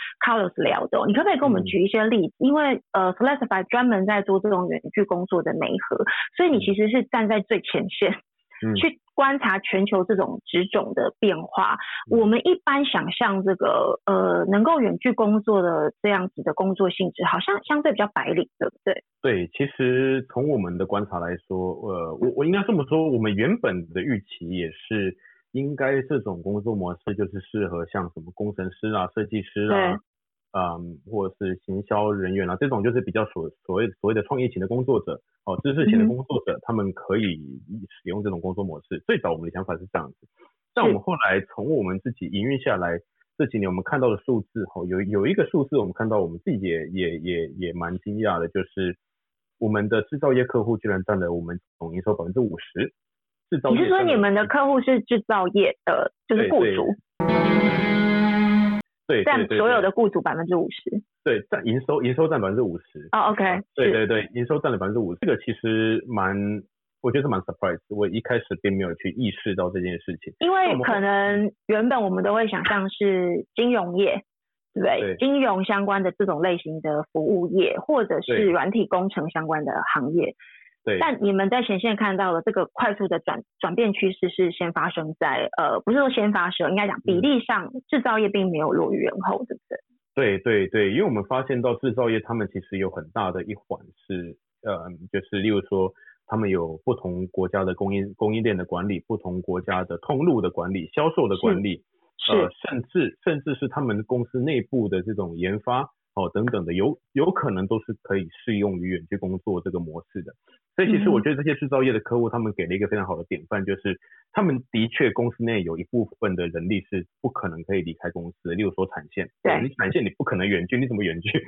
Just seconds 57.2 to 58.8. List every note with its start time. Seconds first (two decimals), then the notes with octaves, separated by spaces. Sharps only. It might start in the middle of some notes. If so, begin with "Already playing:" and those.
Already playing: E3 F#3
57.29 A3
57.34 E3
57.44 G#3
57.56 E3 G#3
57.69 G3
57.78 G#3